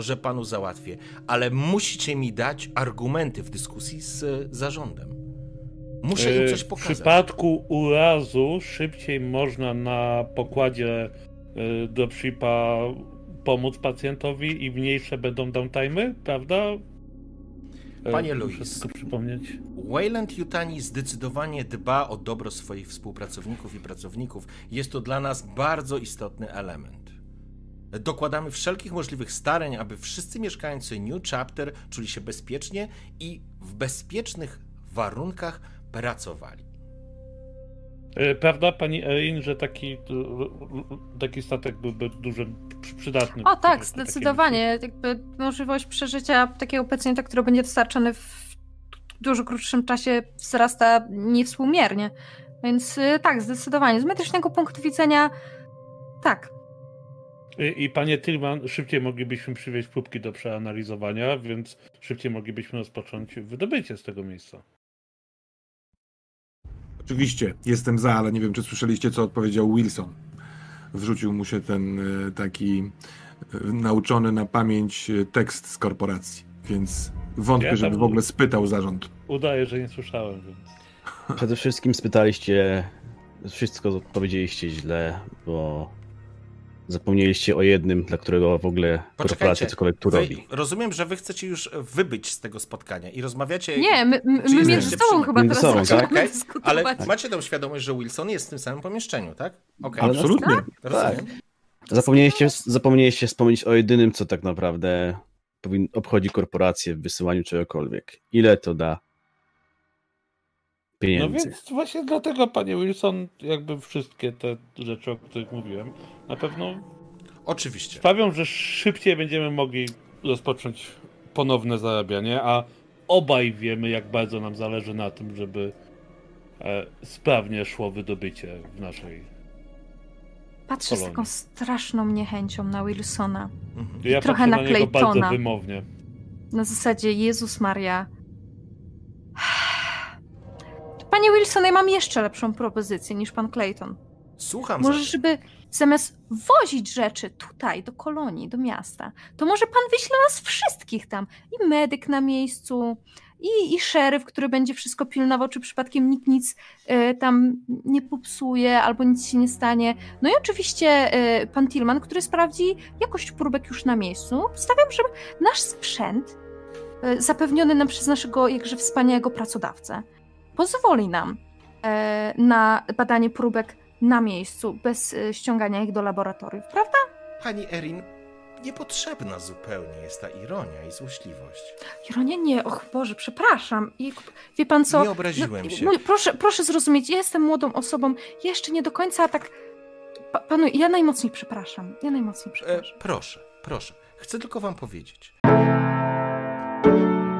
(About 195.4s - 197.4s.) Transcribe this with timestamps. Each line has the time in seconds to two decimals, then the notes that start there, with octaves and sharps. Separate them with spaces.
195.44 C3 E3 A3 E4 A4
196.84 F#3 A3 D4 A4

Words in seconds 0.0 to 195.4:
że panu załatwię, ale musicie mi dać argumenty w dyskusji z zarządem. Muszę im coś pokazać. W przypadku urazu szybciej można na pokładzie y, dropshipa pomóc pacjentowi i mniejsze będą downtime'y, prawda? E, Panie Muszę Louis. to przypomnieć. Wayland Yutani zdecydowanie dba o dobro swoich współpracowników i pracowników. Jest to dla nas bardzo istotny element. Dokładamy wszelkich możliwych starań, aby wszyscy mieszkańcy New Chapter czuli się bezpiecznie i w bezpiecznych warunkach pracowali. E, Prawda, pani Erin, że taki, e, taki statek byłby przy- przydatny? O tak, zdecydowanie. Jakby możliwość przeżycia takiego pacjenta, który będzie dostarczony w dużo krótszym czasie wzrasta niewspółmiernie. Więc y, tak, zdecydowanie. Z medycznego punktu widzenia tak. I, I panie Tillman, szybciej moglibyśmy przywieźć próbki do przeanalizowania, więc szybciej moglibyśmy rozpocząć wydobycie z tego miejsca. Oczywiście, jestem za, ale nie wiem, czy słyszeliście, co odpowiedział Wilson. Wrzucił mu się ten e, taki e, nauczony na pamięć e, tekst z korporacji, więc wątpię, Ja żeby w ogóle spytał zarząd. Udaje, że nie słyszałem, więc... Przede wszystkim spytaliście, wszystko powiedzieliście źle, bo zapomnieliście o jednym, dla którego w ogóle korporacja cokolwiek tu wy, robi. rozumiem, że wy chcecie już wybyć z tego spotkania i rozmawiacie. Nie, my, my, my między sobą przy- chyba między teraz sobą, tak? Dyskutować. Ale macie tą świadomość, że Wilson jest w tym samym pomieszczeniu, tak? Okej, Ale Absolutnie. rozumiem. Zapomnieliście, zapomnieliście wspomnieć o jedynym, co tak naprawdę obchodzi korporację w wysyłaniu czegokolwiek. Ile to da No pieniędzy? więc właśnie dlatego, panie Wilson, jakby wszystkie te rzeczy, o których mówiłem, na pewno Oczywiście. sprawią, że szybciej będziemy mogli rozpocząć ponowne zarabianie, a obaj wiemy, jak bardzo nam zależy na tym, żeby e, sprawnie szło wydobycie w naszej... Patrzę z Kolonii. taką straszną niechęcią na Wilsona. Mhm. Ja trochę na na niego bardzo Claytona. wymownie. Na zasadzie Jezus Maria. Panie Wilson, ja mam jeszcze lepszą propozycję niż pan Clayton. Słucham Może, za... żeby zamiast wozić rzeczy tutaj, do kolonii, do miasta, to może pan wyśle nas wszystkich tam. I medyk na miejscu, i, i szeryf, który będzie wszystko pilnował, czy przypadkiem nikt nic e, tam nie popsuje, albo nic się nie stanie. No i oczywiście e, pan Tillman, który sprawdzi jakość próbek już na miejscu. Stawiam, że nasz sprzęt, e, zapewniony nam przez naszego jakże wspaniałego pracodawcę, pozwoli nam e, na badanie próbek na miejscu, bez e, ściągania ich do laboratoriów, prawda? Pani Erin, niepotrzebna zupełnie jest ta ironia i złośliwość. Ironia nie, och Boże, przepraszam. I, wie pan co? Nie obraziłem No, się. no, proszę, proszę zrozumieć, ja jestem młodą osobą, jeszcze nie do końca tak... Pa, panu, ja najmocniej przepraszam, ja najmocniej E, przepraszam. proszę, proszę. Chcę tylko wam powiedzieć,